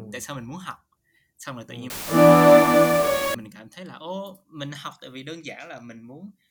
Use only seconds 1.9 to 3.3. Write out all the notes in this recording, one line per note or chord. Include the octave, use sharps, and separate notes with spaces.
E3 B3 D4 D5
C#5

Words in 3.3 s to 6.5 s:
mình cảm thấy là ô mình học tại vì đơn giản là mình muốn